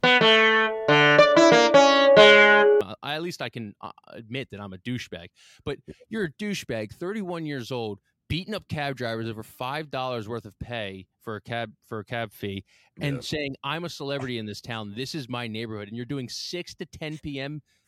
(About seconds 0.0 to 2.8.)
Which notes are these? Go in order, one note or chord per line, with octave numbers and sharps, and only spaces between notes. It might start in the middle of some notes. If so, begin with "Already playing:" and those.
B3
A3
D3
D5
E4
A#3
C#4
G#3